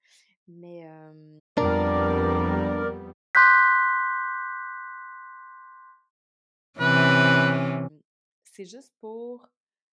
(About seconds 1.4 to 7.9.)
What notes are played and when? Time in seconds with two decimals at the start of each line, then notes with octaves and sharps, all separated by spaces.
1.58 F2 G3 B3 D4 A#4 D5
3.35 C6 D6 F#6 G6 B6
6.80 C3 E3 C#4 B4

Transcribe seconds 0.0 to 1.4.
Mais